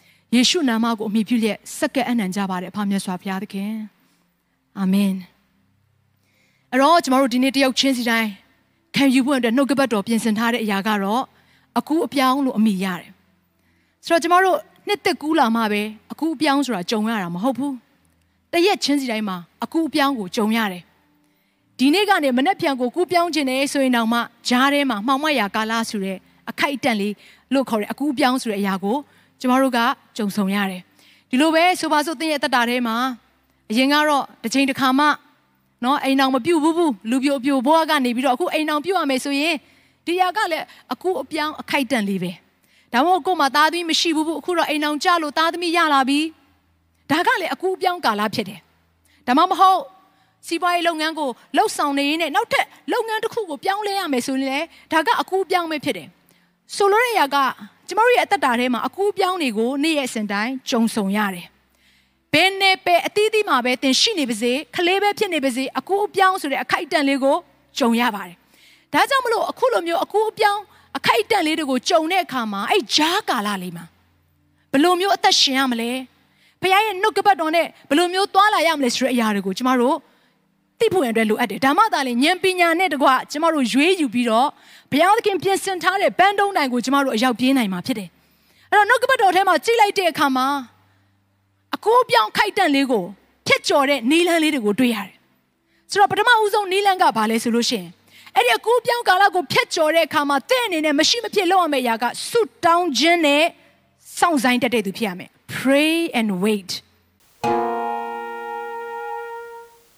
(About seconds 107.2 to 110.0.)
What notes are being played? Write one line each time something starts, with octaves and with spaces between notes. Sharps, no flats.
A#3 B3 F4 A#4 G#5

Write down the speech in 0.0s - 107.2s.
ယေရှုနာမကိုအမိပြုလျက်စက္ကဲအနံကြပါတယ်အဖမြတ်စွာဘုရားသခင်အာမင်အဲ့တော့ကျမတို့ဒီနေ့တယောက်ချင်းစီတိုင်းခံယူဖို့အတွက်နှုတ်ကပတ်တော်ပြင်ဆင်ထားတဲ့အရာကတော့အကူအပြောင်းလို့အမိရတယ်ဆိုတော့ကျမတို့နှစ်သက်ကူးလာမှပဲအကူအပြောင်းဆိုတာကြုံရတာမဟုတ်ဘူးတရက်ချင်းစီတိုင်းမှာအကူအပြောင်းကိုကြုံရတယ်ဒီနေ့ကနေမနေ့ပြန်ကိုကူးပြောင်းခြင်းနဲ့ဆိုရင်တော့မှဂျားထဲမှာမှောင်မရာကာလဆိုတဲ့အခိုက်အတန့်လေးလို့ခေါ်တဲ့အကူအပြောင်းဆိုတဲ့အရာကိုကျမတို့ကကြုံဆုံရတယ်ဒီလိုပဲဆိုပါစို့သင်ရဲ့အသက်တာထဲမှာအရင်ကတော့တစ်ချိန်တစ်ခါမှနော်အိမ်အောင်မပြုတ်ဘူးဘူးလူပြိုပြိုဘွားကနေပြီးတော့အခုအိမ်အောင်ပြုတ်ရမယ်ဆိုရင်ဒီຢာကလည်းအကူအပြောင်းအခိုက်အတန့်လေးပဲဒါမှမဟုတ်ကို့မှာသားသမီးမရှိဘူးဘူးအခုတော့အိမ်အောင်ကြလို့သားသမီးရလာပြီဒါကလည်းအကူအပြောင်းကာလဖြစ်တယ်ဒါမှမဟုတ်စီးပွားရေးလုပ်ငန်းကိုလှုပ်ဆောင်နေရင်းနဲ့နောက်ထပ်လုပ်ငန်းတစ်ခုကိုပြောင်းလဲရမယ်ဆိုရင်လည်းဒါကအကူအပြောင်းပဲဖြစ်တယ်ဆိုလိုတဲ့အရာကကျမတို့ရဲ့အသက်တာထဲမှာအကူပြောင်းတွေကိုနေ့ရက်စဉ်တိုင်းကြုံဆုံရတယ်။ဘယ်နဲ့ပဲအသီးသီးမှာပဲသင်ရှိနေပါစေခလေးပဲဖြစ်နေပါစေအကူအပြောင်းဆိုတဲ့အခိုက်အတန့်လေးကိုကြုံရပါတယ်။ဒါကြောင့်မလို့အခုလိုမျိုးအကူအပြောင်းအခိုက်အတန့်လေးတွေကိုကြုံတဲ့အခါမှာအဲ့ဂျားကာလလေးမှာဘယ်လိုမျိုးအသက်ရှင်ရမလဲ။ဘုရားရဲ့နှုတ်ကပတ်တော်နဲ့ဘယ်လိုမျိုးသွားလာရမလဲဆိုတဲ့အရာတွေကိုကျမတို့သိဖို့ရန်အတွက်လိုအပ်တယ်ဒါမှသာလေဉာဏ်ပညာနဲ့တကွကျမတို့ရွေးယူပြီးတော့ဘုရားသခင်ပြင်ဆင်ထားတဲ့ဘန်းတုံးတိုင်ကိုကျမတို့အရောက်ပြေးနိုင်မှာဖြစ်တယ်အဲ့တော့နှုတ်ကပတ်တော်ထဲမှာကြိလိုက်တဲ့အခါမှာအကိုးပြောင်းခိုက်တန့်လေးကိုဖြတ်ကျော်တဲ့နီလန်းလေးတွေကိုတွေ့ရတယ်ဆိုတော့ပထမဦးဆုံးနီလန်းကဘာလဲဆိုလို့ရှိရင်အဲ့ဒီအကူပြောင်းကာလကိုဖျက်ကျော်တဲ့အခါမှာတဲ့အနေနဲ့မရှိမဖြစ်လုပ်ရမယ့်အရာကဆုတောင်းခြင်းနဲ့ စောင့်ဆိုင်တတ်တဲ့သူဖြစ်ရမယ် pray and wait